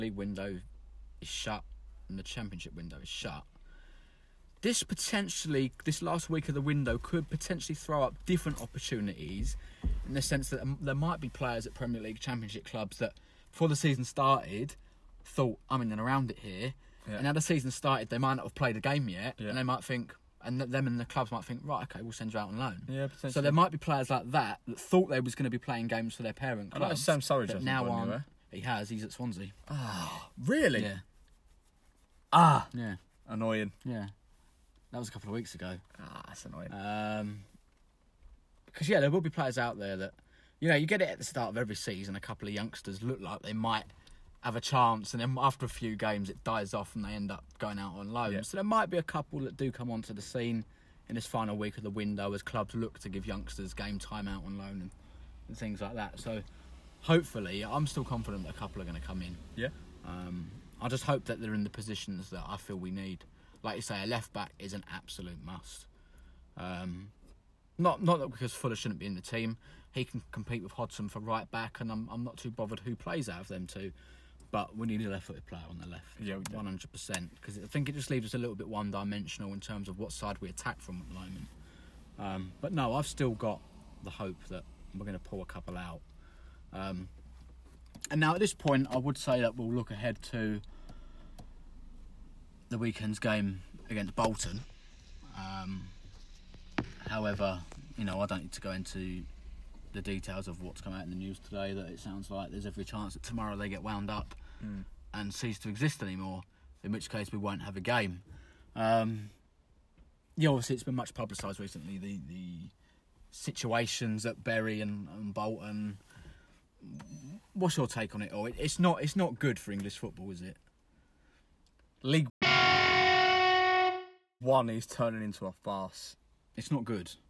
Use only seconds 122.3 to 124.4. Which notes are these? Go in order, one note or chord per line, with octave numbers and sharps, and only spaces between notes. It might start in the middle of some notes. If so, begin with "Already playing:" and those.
F#4 F5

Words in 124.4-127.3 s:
One is turning into a farce. It's not good.